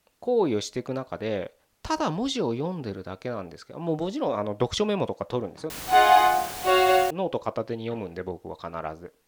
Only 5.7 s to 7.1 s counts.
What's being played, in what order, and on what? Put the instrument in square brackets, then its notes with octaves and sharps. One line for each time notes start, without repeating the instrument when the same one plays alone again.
[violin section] F4 G#4 D#5 F#5
F#4 C#5 F5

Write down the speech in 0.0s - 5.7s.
行為をしていく中でただ文字を読んでるだけなんですけどもうもちろんあの読書メモとか取るんですよ。